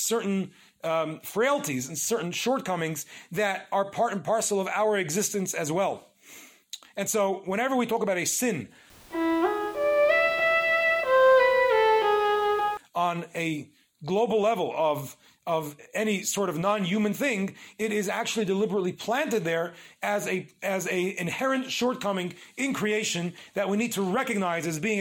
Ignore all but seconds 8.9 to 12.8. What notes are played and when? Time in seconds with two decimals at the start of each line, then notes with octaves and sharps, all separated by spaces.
9.13 E4
9.44 G#4
9.78 D5
10.10 E5
10.42 E5
11.06 C5
11.39 B4
11.71 A4
12.05 G#4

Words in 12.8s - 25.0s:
on a global level of of any sort of non-human thing, it is actually deliberately planted there as a as a inherent shortcoming in creation that we need to recognize as being